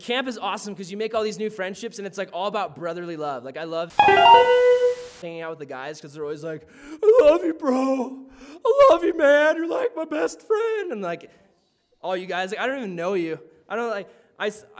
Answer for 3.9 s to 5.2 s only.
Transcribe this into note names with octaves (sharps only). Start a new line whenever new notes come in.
G#5
G4
F5
A#5
B4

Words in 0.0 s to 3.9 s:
camp is awesome because you make all these new friendships and it's like all about brotherly love. Like I love